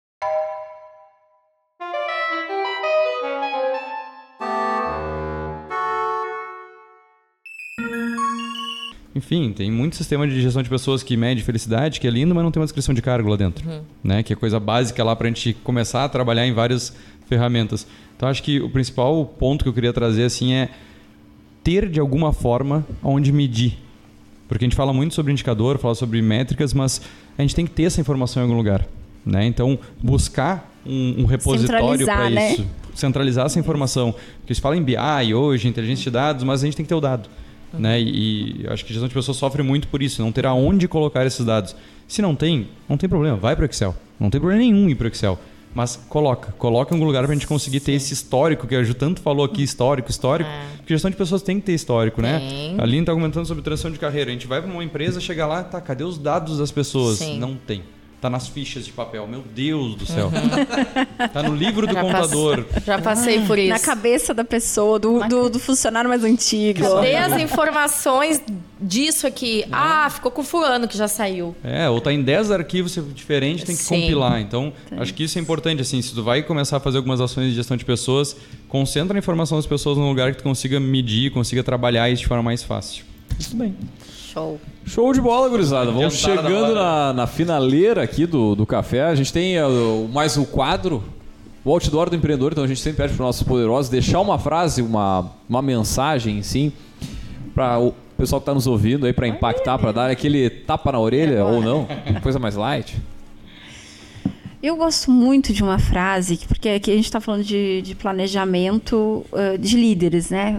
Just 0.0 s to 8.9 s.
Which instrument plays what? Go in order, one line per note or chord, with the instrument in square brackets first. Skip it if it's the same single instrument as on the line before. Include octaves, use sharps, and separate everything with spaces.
[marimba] D#5 G5 B5
[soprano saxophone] F4
D5
E5
E4
G4
B5
D#5
B4
C#4
G#5
C4
A5
[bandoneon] A3 B3 G4 A5
D#2
F#4 A4
[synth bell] E7
D#7
A#3
G#6
C#6
F7
F#7
F7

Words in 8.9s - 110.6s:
Enfim, tem muito sistema de gestão de pessoas que mede felicidade, que é lindo, mas não tem uma descrição de cargo lá dentro. Uhum. Né? Que é coisa básica lá para a gente começar a trabalhar em várias ferramentas. Então, acho que o principal ponto que eu queria trazer assim é ter de alguma forma onde medir Porque a gente fala muito sobre indicador, fala sobre métricas, mas a gente tem que ter essa informação em algum lugar. Né? Então, buscar um, um repositório para Centralizar, isso. né? Centralizar essa informação. Porque se fala em BI hoje, inteligência de dados, mas a gente tem que ter o dado. Né? E, e acho que gestão de pessoas sofre muito por isso, não ter aonde colocar esses dados. Se não tem, não tem problema, vai para o Excel. Não tem problema nenhum ir para o Excel. Mas coloca, coloca em algum lugar para a gente conseguir ter esse histórico, que a Ju tanto falou aqui, histórico, histórico. Porque gestão de pessoas tem que ter histórico, né? Tem. A Aline está comentando sobre transição de carreira. A gente vai para uma empresa, chega lá, tá, cadê os dados das pessoas? Sim. Não tem. Tá nas fichas de papel. Meu Deus do céu. Tá no livro do Já contador. passe- Já passei por isso. Na cabeça da pessoa, do, do, do funcionário mais antigo. Cadê as informações disso aqui? Ah, ficou com fulano que já saiu. É, ou tá em 10 arquivos diferentes, tem que Sim. compilar. Então, acho que isso é importante, assim, se tu vai começar a fazer algumas ações de gestão de pessoas, concentra a informação das pessoas num lugar que tu consiga medir, consiga trabalhar isso de forma mais fácil. Muito bem. Show. Show de bola, gurizada. Vamos chegando hora. na, na finaleira aqui do, do café. A gente tem o- mais o quadro, o outdoor do empreendedor. Então a gente sempre pede para os nossos poderosos deixar uma frase, uma, uma mensagem, sim, para o pessoal que está nos ouvindo aí, para impactar, para dar aquele tapa na orelha ou não. Coisa mais light. Eu gosto muito de uma frase, que- porque aqui a gente está falando de, de planejamento eh, de líderes, né?